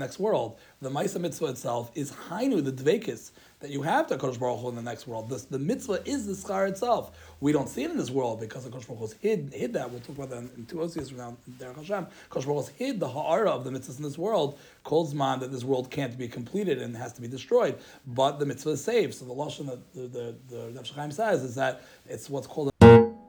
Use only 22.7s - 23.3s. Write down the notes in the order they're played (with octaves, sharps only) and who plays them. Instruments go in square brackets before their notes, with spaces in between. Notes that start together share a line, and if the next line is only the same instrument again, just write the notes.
[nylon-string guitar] A#2